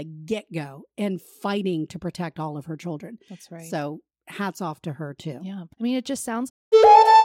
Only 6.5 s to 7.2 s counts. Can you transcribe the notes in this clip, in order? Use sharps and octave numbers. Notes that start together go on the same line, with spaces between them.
A4
G#5
A5
A5